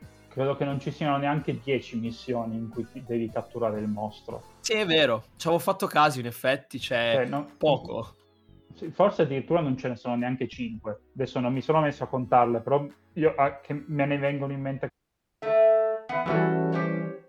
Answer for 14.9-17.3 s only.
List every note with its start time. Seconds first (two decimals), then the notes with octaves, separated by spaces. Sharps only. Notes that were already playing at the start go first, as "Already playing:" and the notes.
15.42 A3 E5
16.09 E3 B3 F#5
16.26 E3 G3 C#4 E4 F#4 A4
16.72 G4 C5 C#5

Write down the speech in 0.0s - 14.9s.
credo che non ci siano neanche 10 missioni in cui devi catturare il mostro. Sì, è vero, ci avevo fatto caso in effetti, c'è cioè, no, poco. Forse addirittura non ce ne sono neanche 5. Adesso non mi sono messo a contarle, però io, ah, me ne vengono in mente